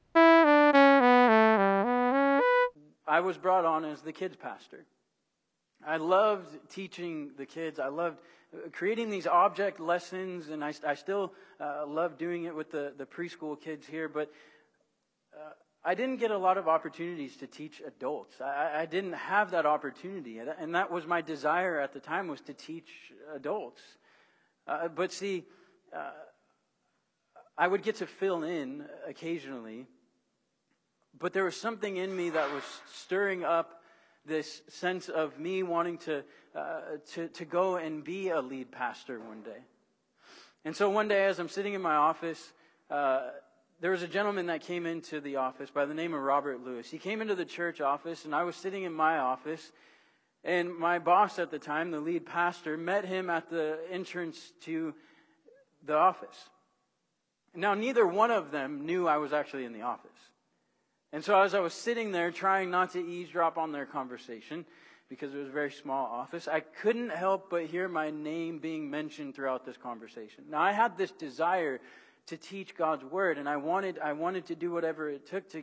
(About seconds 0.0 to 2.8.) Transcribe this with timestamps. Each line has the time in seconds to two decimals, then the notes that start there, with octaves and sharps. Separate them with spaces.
0.16 E4
0.44 D4
0.73 C#4
1.00 B3
1.28 A3
1.57 G3
1.84 B3
2.12 C#4
2.40 B4